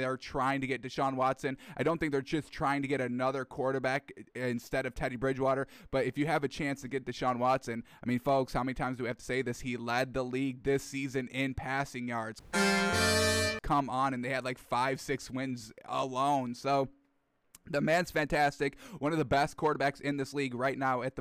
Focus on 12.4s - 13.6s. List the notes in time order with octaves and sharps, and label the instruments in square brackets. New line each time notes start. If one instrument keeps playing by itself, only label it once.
[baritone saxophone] F3 [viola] G3 [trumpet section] F4 C5
[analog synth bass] F#2 [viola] A3 D#5 [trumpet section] G4 D5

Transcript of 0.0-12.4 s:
are trying to get Deshaun Watson. I don't think they're just trying to get another quarterback instead of Teddy Bridgewater. But if you have a chance to get Deshaun Watson, I mean, folks, how many times do we have to say this? He led the league this season in passing yards.